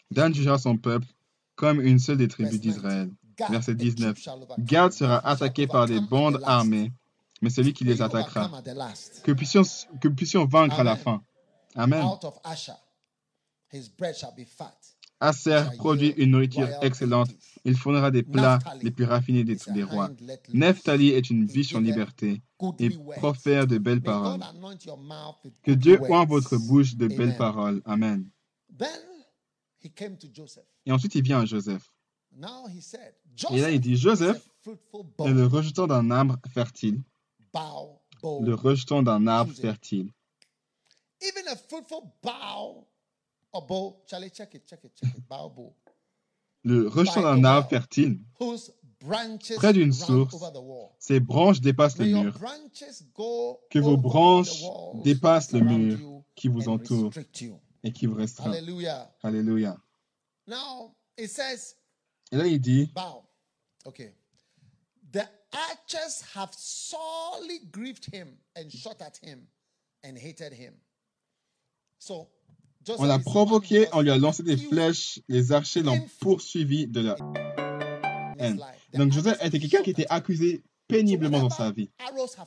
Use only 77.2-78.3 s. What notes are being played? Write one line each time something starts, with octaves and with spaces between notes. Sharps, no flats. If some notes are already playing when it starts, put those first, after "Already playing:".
Already playing: D2
D5
D3 C#5
D5
D2 G5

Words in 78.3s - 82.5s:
haine. Donc Joseph était quelqu'un qui était accusé péniblement dans sa vie.